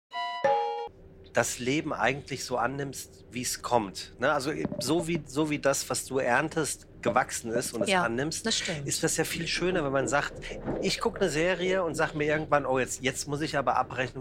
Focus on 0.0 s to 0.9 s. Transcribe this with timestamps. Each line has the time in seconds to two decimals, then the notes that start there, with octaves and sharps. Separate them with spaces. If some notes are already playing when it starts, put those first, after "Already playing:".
0.12 F5 B5
0.44 A#4 C#5 G#5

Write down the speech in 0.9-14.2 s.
das Leben eigentlich so annimmst, wie es kommt. Ne? Also so wie, so wie das, was du erntest, gewachsen ist und es Ja, annimmst, das ist das ja viel schöner, wenn man sagt, ich gucke eine Serie und sag mir irgendwann, oh, jetzt, jetzt muss ich aber abbrechen,